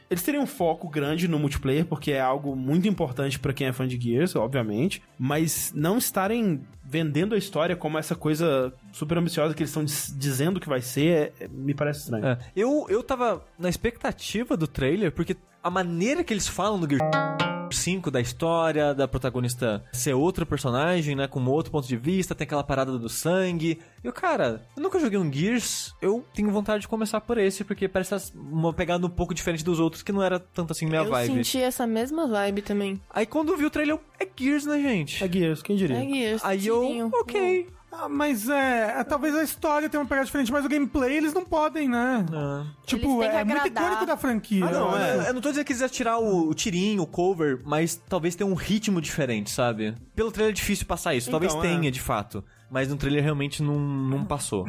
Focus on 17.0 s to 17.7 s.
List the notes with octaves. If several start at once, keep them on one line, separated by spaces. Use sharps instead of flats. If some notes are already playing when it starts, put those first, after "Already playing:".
Already playing: D#3 F3
C#4
F3